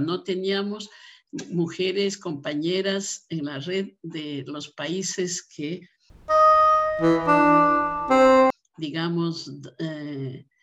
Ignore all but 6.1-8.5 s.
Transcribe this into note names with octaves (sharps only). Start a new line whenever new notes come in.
D#5
E3
D4
C4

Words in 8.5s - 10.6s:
digamos, eh,